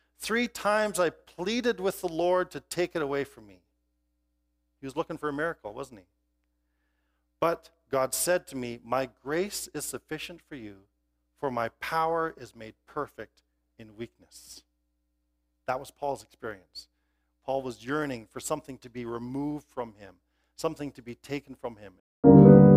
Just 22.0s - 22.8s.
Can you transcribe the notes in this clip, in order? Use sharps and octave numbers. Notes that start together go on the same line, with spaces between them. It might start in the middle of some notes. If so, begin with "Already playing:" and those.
D#2 D3 G3 A#3
B3